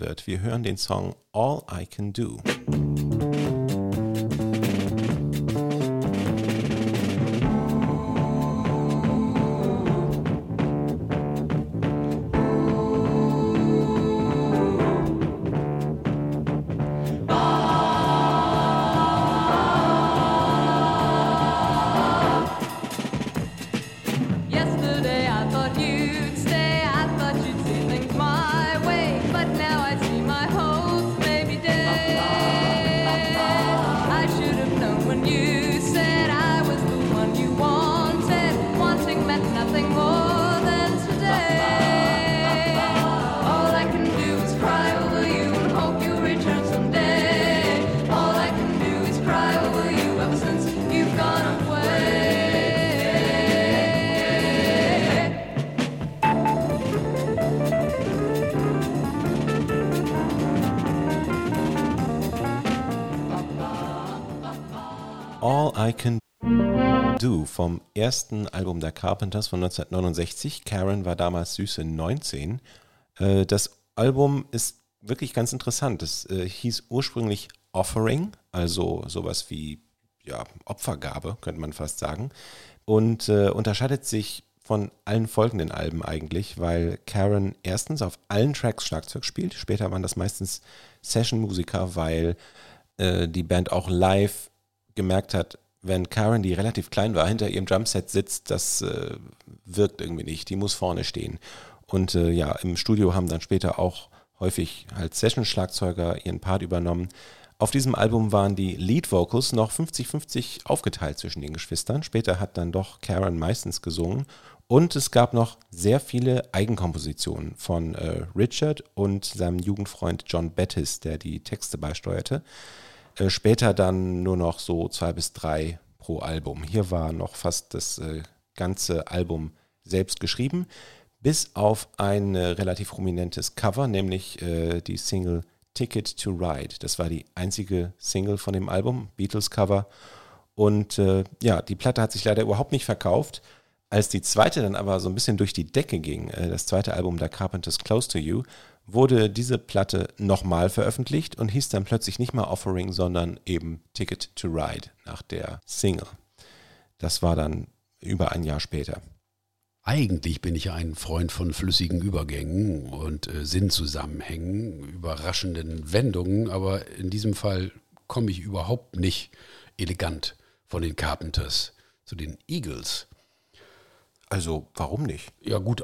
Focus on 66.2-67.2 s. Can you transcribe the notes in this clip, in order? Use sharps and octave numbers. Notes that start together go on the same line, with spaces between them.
C2 A#3
G3
A#2 C4
A#3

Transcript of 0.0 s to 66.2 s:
wird. Wir hören den Song All I Can Do. Can